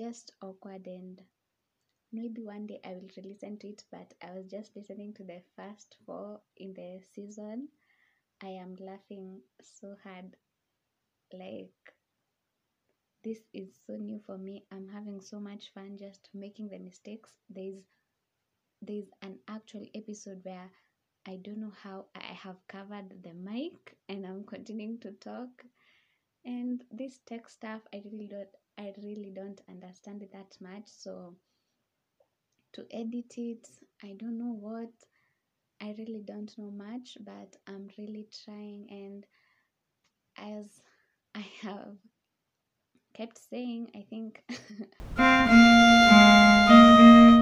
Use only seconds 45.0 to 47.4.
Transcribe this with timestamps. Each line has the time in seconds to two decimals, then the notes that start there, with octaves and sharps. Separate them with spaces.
45.18 C4 F5
45.48 A#3 F5
46.09 G#3
46.67 A#3 D#5
46.98 A#3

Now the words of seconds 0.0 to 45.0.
just awkward and maybe one day I will listen to it but I was just listening to the first four in the season. I am laughing so hard. Like this is so new for me. I'm having so much fun just making the mistakes. There's there's an actual episode where I don't know how I have covered the mic and I'm continuing to talk and this tech stuff i really don't i really don't understand it that much. So to edit it i don't know what i really don't know much but i'm really trying. And as i have kept saying i think